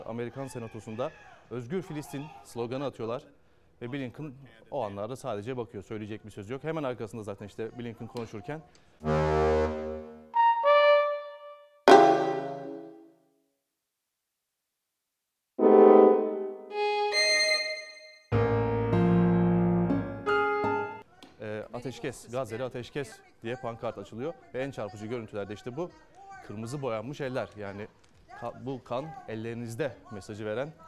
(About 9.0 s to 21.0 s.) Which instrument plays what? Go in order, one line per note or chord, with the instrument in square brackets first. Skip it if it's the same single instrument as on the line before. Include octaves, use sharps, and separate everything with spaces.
[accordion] D#2
[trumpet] A#5
D5
[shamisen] C#3 E3 G4
[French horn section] G#3 A3 B3 C4 D#4 G4
[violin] G#4
D#5 C7
[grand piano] A1 A#3
[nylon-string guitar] F3
C#4
[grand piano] G#4 D#6 F6
[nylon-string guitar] A5